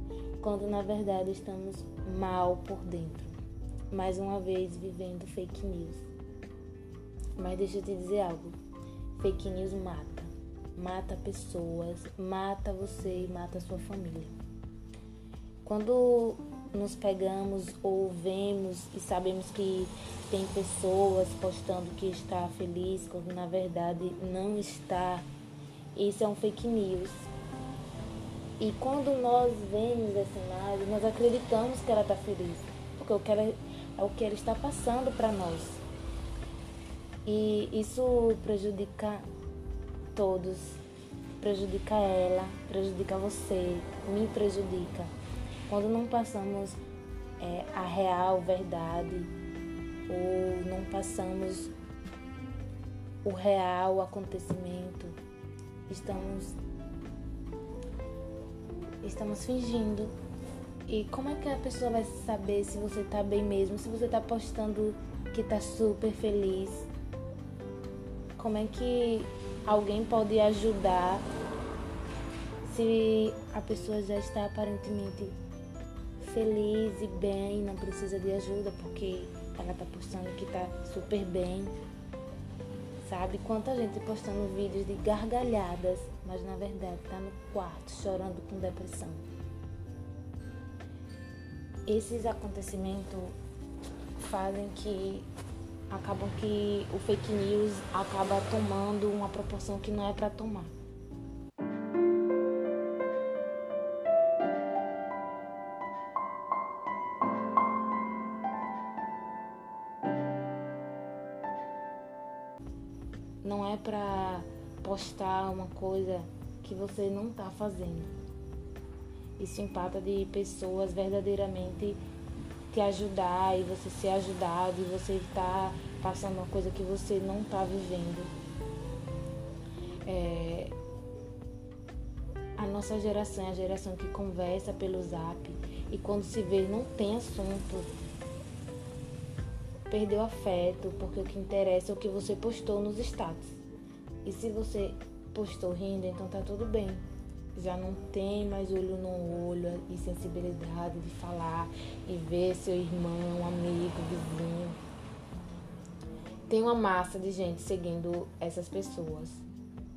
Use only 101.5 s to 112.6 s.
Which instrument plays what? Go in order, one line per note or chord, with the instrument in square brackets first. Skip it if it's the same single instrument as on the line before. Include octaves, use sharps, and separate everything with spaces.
[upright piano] A2 G3 D4
[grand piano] F4
C5
D5
C5
D5
D5
E5
[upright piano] G3 D4 G4 [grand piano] F5
[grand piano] G5
B5
B5
C6
C6
B5
[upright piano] A2 G3 C4 [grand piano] C6
[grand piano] C6
B5
G5
A5
B5
A5
[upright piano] C3 G3 D4 G4 [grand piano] G5
[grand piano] A5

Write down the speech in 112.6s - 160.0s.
Não é para postar uma coisa que você não está fazendo. Isso empata de pessoas verdadeiramente te ajudar e você ser ajudado e você estar tá passando uma coisa que você não está vivendo. É, a nossa geração é a geração que conversa pelo zap e quando se vê não tem assunto. Perdeu afeto, porque o que interessa é o que você postou nos status. E se você postou rindo, então tá tudo bem. Já não tem mais olho no olho e sensibilidade de falar e ver seu irmão, amigo, vizinho. Tem uma massa de gente seguindo essas pessoas,